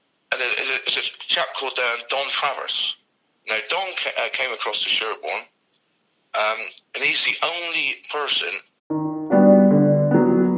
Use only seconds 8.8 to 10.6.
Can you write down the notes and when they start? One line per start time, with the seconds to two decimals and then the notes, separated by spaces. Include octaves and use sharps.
8.90 D#3
9.30 G3 B3 D4 F#4
9.71 D3
10.11 F#3 B3